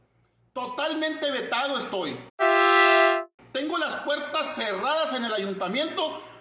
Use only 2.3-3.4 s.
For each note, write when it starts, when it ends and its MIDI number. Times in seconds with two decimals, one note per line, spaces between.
2.41 3.19 65
2.41 3.19 67
2.41 3.19 76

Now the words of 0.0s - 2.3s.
Totalmente vetado estoy.